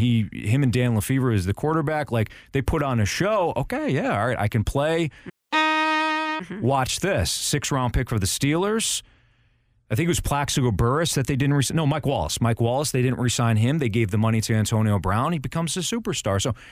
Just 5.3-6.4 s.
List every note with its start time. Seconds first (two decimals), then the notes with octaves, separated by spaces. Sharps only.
5.52 D#4